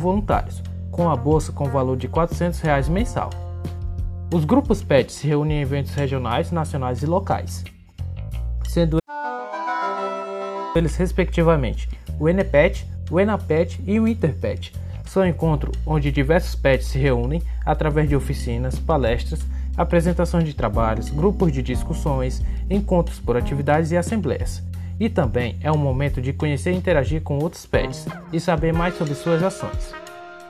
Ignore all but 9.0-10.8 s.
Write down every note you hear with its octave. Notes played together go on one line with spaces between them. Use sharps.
D4
B3
G#3
E4 G5
C4 F#5
G3 F5
G3 E5
G3
G3
C4
E4